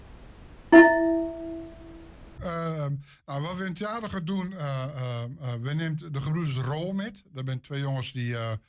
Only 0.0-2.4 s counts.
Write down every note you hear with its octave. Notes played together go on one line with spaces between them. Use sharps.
E4 E5